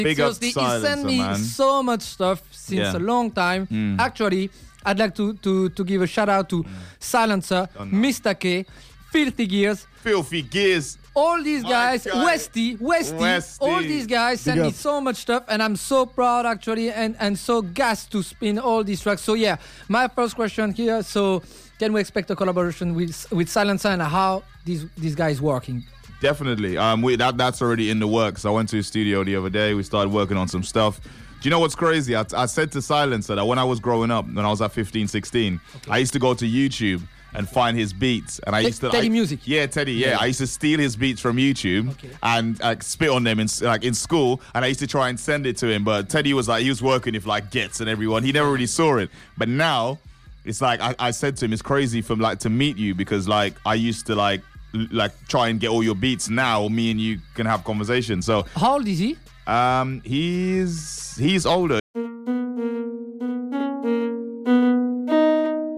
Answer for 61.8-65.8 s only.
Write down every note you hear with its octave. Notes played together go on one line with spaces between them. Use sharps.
A#3
B3
A#3
B3
C#4
A#3
B3
D#4